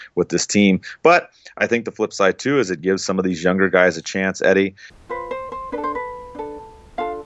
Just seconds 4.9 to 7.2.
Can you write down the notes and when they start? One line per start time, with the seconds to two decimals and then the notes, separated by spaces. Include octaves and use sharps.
5.09 F4 B4 C5
5.31 C5
5.52 C5
5.72 D4 B4
5.78 A4
5.83 C5
5.95 B4
6.35 D4 A4
6.98 D4 F4 A4 F5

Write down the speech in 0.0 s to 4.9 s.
with this team. But I think the flip side too is it gives some of these younger guys a chance, Eddie.